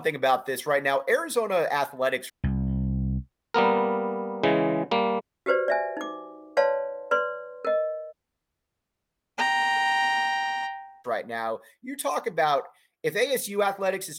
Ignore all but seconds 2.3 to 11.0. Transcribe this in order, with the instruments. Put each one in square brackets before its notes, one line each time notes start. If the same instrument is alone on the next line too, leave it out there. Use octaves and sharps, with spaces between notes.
[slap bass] C2
[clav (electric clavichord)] G3 A#3 B3 A#4
C#3 E3 G#3
G3 A#3
[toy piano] F#4 G4 B4 C5 D5
D5 E5 G#5
D#4 D6
B4 C#5 D5 F5 A5 C6
B4 D5 C6
A#4 D#5
[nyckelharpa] G5 A#5